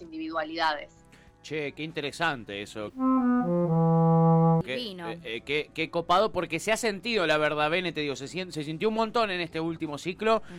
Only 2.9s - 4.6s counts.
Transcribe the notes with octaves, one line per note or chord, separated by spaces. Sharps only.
C4
B3
F3
E3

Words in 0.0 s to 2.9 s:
individualidades. Che, qué interesante eso.